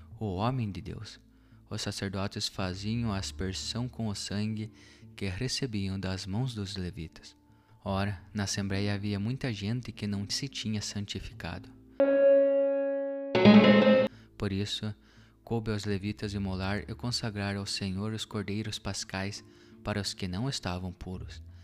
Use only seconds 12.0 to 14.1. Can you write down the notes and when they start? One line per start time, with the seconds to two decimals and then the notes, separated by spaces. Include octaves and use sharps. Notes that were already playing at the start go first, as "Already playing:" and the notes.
Already playing: C#4
13.35 F#3
13.45 G#3
13.54 A3
13.64 C4
13.82 C4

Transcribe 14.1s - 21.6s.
Por isso, coube aos levitas imolar e consagrar ao Senhor os cordeiros pascais para os que não estavam puros.